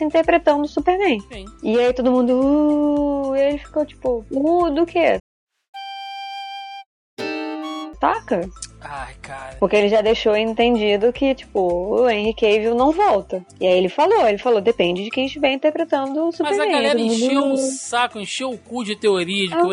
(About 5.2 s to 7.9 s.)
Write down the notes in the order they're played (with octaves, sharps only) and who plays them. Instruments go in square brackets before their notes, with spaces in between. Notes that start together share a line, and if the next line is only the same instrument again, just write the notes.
[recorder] G5
[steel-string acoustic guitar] D4 D#4 G4 [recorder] A4
[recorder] C#6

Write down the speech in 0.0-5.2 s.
interpretando o Superman. Sim. E aí todo mundo, uh, e ele ficou tipo, uh, do que?